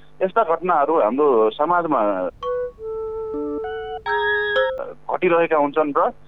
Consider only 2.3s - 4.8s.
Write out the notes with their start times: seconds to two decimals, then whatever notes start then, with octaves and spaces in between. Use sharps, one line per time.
2.43 B4 C#6
2.79 A4
3.34 D4
3.64 F#5
4.06 G#4 G5 A#5 E6 G6 G#6
4.56 C5 E6 G7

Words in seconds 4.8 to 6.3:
घटिरहेका हुन्छन् र